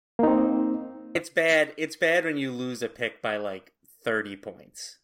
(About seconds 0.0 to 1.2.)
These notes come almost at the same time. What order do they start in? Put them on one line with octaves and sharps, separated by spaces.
A#3 D#4 C4